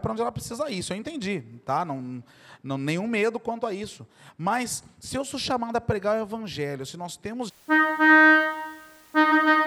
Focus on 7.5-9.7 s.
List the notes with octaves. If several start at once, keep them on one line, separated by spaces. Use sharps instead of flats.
D#4
D#4
D#4
D#4
D#4